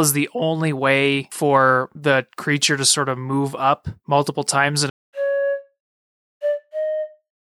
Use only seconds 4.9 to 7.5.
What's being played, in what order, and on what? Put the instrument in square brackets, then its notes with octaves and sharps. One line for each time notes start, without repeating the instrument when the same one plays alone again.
[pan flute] C#5
D5
D#5